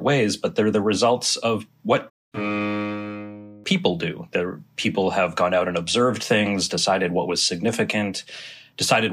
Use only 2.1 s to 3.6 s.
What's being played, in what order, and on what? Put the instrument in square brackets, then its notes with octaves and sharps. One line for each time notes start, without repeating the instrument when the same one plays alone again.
[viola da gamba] G#2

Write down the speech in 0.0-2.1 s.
ways, but they're the results of what